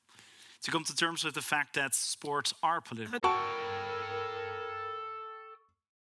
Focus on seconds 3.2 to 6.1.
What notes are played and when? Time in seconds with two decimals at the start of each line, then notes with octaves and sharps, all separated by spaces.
3.24 F#4 A4 A#4 F#5 G5 A5 C#6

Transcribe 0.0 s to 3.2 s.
To come to terms with the fact that sports are political.